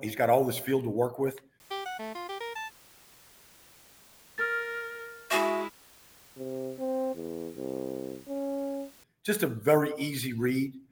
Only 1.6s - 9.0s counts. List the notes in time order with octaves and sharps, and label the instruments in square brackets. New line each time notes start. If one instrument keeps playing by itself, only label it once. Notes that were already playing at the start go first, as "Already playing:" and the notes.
[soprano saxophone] G4
F#5
A3
F4
G4
A#4
A5
[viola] A#4 [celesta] F6 A6
[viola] G#3 E4 [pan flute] F#4 [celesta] E5 G#5 D#6
[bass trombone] C3
C4
E2
C2
C#4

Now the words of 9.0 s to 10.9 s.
Just a very easy read,